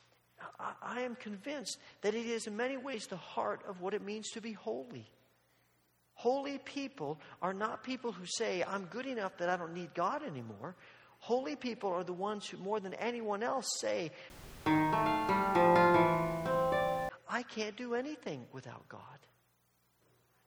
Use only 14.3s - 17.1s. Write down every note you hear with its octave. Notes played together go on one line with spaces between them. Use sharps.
D#3
A3
F5
G3
F3
F4
E3
C4
D5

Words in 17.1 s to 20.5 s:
I can't do anything without God.